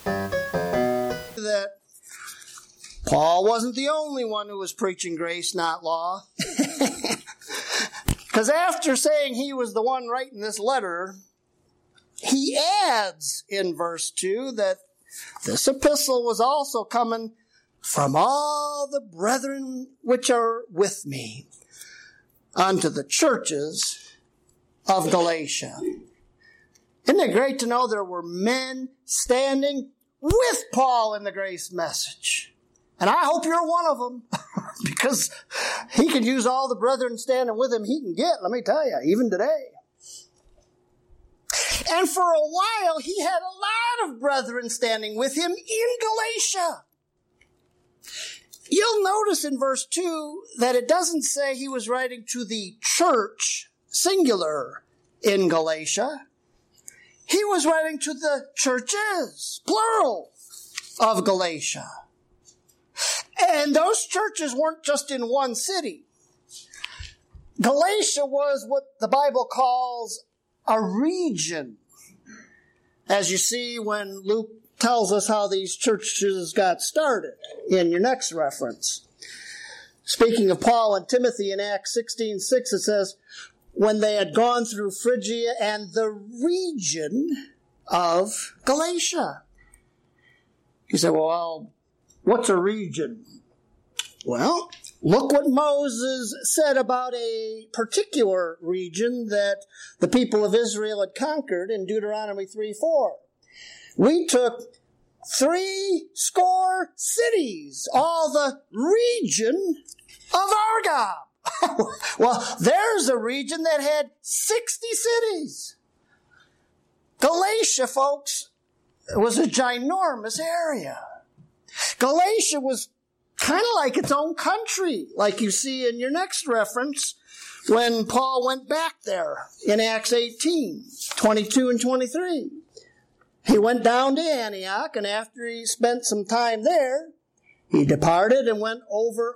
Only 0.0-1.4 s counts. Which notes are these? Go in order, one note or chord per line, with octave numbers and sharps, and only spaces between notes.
G2
C#5
F2
B2
B4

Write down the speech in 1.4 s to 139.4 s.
that Paul wasn't the only one who was preaching grace, not law. Because after saying he was the one writing this letter, he adds in verse 2 that this epistle was also coming from all the brethren which are with me unto the churches of Galatia. Isn't it great to know there were men standing with Paul in the grace message? And I hope you're one of them because he can use all the brethren standing with him he can get, let me tell you, even today. And for a while, he had a lot of brethren standing with him in Galatia. You'll notice in verse 2 that it doesn't say he was writing to the church, singular, in Galatia. He was writing to the churches, plural, of Galatia. And those churches weren't just in one city. Galatia was what the Bible calls a region. As you see when Luke tells us how these churches got started in your next reference. Speaking of Paul and Timothy in Acts 16, 6, it says, when they had gone through Phrygia and the region of Galatia. He said, well, what's a region? Well, look what Moses said about a particular region that the people of Israel had conquered in Deuteronomy 3 4. We took three score cities, all the region of Argob. well, there's a region that had 60 cities. Galatia, folks, was a ginormous area. Galatia was kind of like its own country, like you see in your next reference when Paul went back there in Acts 18, 22 and 23. He went down to Antioch, and after he spent some time there, he departed and went over